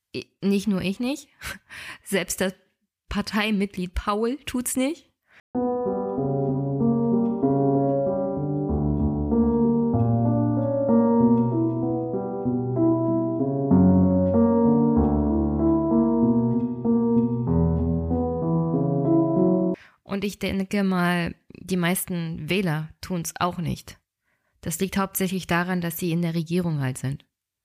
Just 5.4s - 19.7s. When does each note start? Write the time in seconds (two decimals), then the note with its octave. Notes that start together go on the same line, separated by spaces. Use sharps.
5.55 B3
5.86 G3
6.18 C#3
6.49 C#3
6.80 A#3
7.12 G3
7.43 C#3
7.75 C#4
8.06 G3
8.37 D3
8.69 D2
8.99 D2
9.31 A#3
9.63 G3
9.93 A#2
10.25 D4
10.57 C#4
10.88 A#3
11.20 B2
11.51 E4
11.82 B3
12.13 G3
12.45 B2
12.76 E4
13.08 G3
13.39 C#3
13.71 F#2
14.02 C#4
14.34 A#3
14.65 D3
14.96 D2
15.28 E4
15.59 E4
15.91 A#3
16.22 B2
16.54 B2
16.85 A#3
17.16 B2
17.47 E2
17.79 E2
18.10 B3
18.42 E3
18.73 C#3
19.05 E4
19.36 F#3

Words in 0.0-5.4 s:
nicht nur ich nicht, selbst das Parteimitglied Paul tut's nicht.